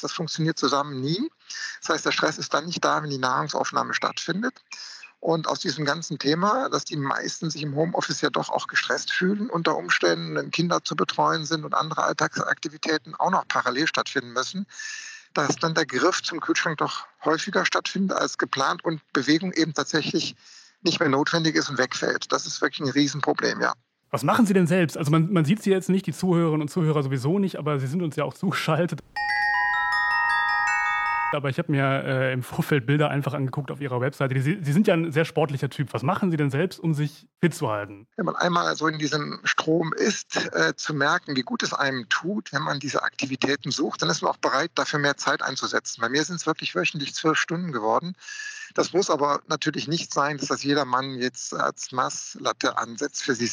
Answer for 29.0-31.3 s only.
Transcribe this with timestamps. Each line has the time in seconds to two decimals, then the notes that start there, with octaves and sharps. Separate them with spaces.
29.16 G#5 A#6
29.29 G#6 B6
29.36 G#5
29.42 A#6
29.54 B5
29.74 E6
29.92 D#6 A#6
30.11 A#5 A#6
30.29 D#6 G#6
30.49 G#5 A#6
30.67 F#6 C#7 E7
30.86 D#6
31.06 A#5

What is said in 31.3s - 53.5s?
Aber ich habe mir äh, im Vorfeld Bilder einfach angeguckt auf Ihrer Webseite. Sie, Sie, sind ja ein sehr sportlicher Typ. Was machen Sie denn selbst, um sich fit zu halten? Wenn man einmal so in diesem Strom ist, äh, zu merken, wie gut es einem tut, wenn man diese Aktivitäten sucht, dann ist man auch bereit, dafür mehr Zeit einzusetzen. Bei mir sind es wirklich wöchentlich zwölf Stunden geworden. Das muss aber natürlich nicht sein, dass das jedermann jetzt als Masslatte ansetzt für sich